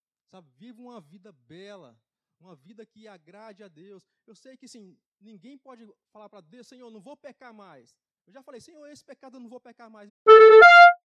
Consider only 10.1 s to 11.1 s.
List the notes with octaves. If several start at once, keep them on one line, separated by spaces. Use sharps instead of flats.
A4
A4
A4
F5